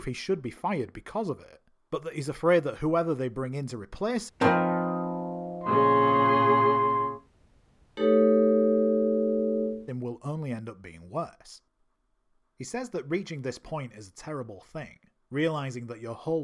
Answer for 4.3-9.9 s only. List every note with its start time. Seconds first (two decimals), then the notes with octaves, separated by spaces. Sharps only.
4.41 F3 C4 D#4 A#4 B4 A5
5.64 A#2 C#3 G#4 C6
7.97 A3 D#4 G4 A4 B4 C#5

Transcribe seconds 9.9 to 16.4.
him will only end up being worse. He says that reaching this point is a terrible thing, realizing that your whole